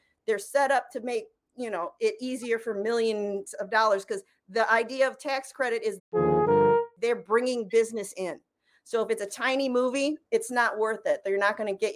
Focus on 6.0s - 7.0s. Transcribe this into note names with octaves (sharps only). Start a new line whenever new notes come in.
D#2 D3 F3 G#4
G2 D3 F3 A#4